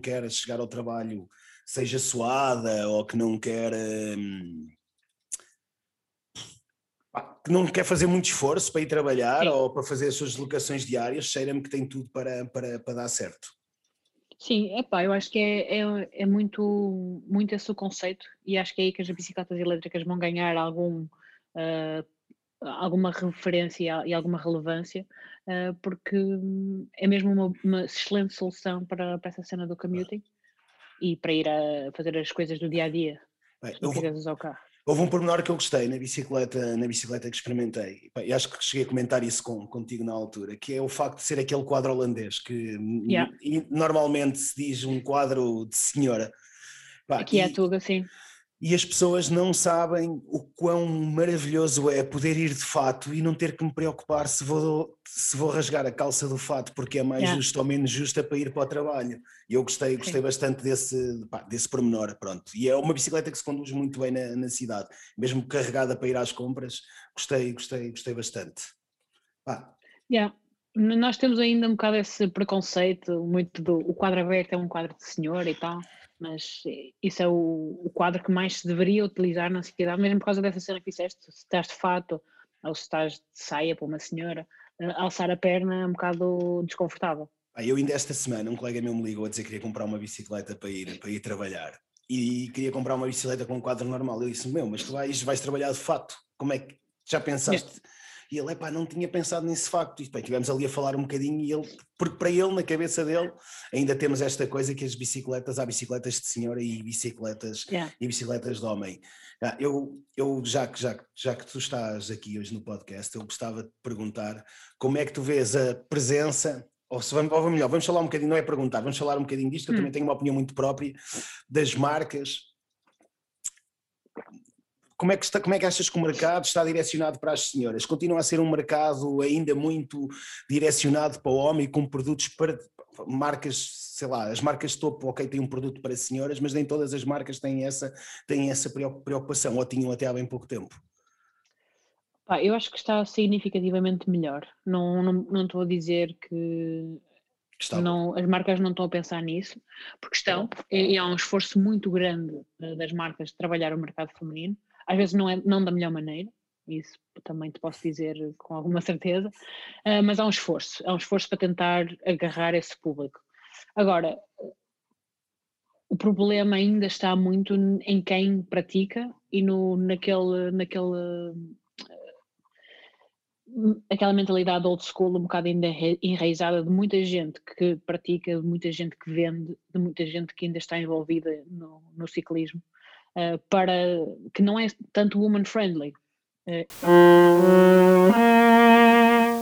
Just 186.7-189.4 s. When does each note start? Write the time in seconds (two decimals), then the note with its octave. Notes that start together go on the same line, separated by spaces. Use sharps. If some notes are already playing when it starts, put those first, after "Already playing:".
186.85 F3
187.40 F#3
188.14 A#3